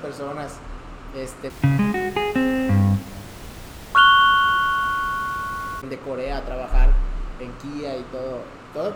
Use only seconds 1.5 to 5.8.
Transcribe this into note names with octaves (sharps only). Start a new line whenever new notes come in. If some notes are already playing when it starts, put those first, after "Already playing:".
C#3
G#3
F#4
G#4
C4
G2
C#6 F6 F#6 F7 G7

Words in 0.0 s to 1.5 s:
personas este,